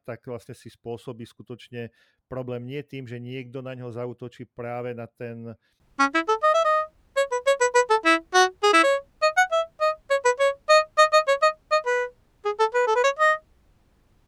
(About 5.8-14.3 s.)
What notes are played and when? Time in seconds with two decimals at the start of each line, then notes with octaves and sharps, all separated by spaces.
5.99 C#4
6.14 E4
6.28 A4
6.43 D#5
6.54 E5
6.65 D#5
7.17 C#5
7.32 B4
7.47 C#5
7.61 B4
7.75 B4
7.90 A4
8.05 E4
8.34 F#4
8.63 G#4
8.73 E4
8.83 C#5
9.22 D#5
9.37 F#5
9.52 E5
9.81 D#5
10.10 C#5
10.25 B4
10.40 C#5
10.69 D#5
10.98 D#5
11.13 D#5
11.28 C#5
11.42 D#5
11.72 D#5
11.86 B4
12.45 G#4
12.60 A4
12.74 B4
12.87 A4
12.95 B4
13.04 C#5
13.19 D#5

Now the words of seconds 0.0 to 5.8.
tak vlastne si spôsobí skutočne problém nie tým, že niekto na ňo zautočí práve na ten